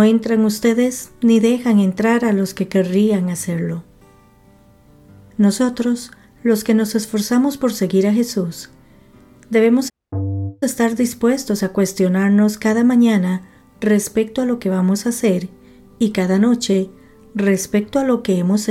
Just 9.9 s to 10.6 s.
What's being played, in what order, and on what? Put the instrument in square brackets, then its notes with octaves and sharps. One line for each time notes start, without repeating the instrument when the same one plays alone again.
[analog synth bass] G2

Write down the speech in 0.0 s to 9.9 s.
entran ustedes ni dejan entrar a los que querrían hacerlo. Nosotros, los que nos esforzamos por seguir a Jesús, debemos